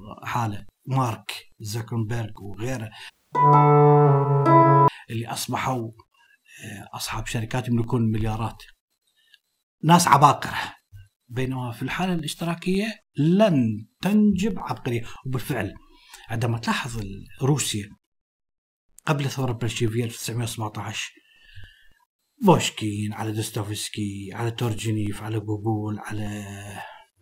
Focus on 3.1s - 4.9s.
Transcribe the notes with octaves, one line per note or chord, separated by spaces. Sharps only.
D3 B4
A4
C#3
C#3
C#3 E4
C#3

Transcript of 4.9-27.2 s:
اللي أصبحوا أصحاب شركات يملكون مليارات. ناس عباقرة. بينما في الحالة الاشتراكية لن تنجب عبقرية. وبالفعل عندما تلاحظ روسيا قبل الثورة البلشيفية 1917 بوشكين على دوستويفسكي على تورجنيف على جوجول على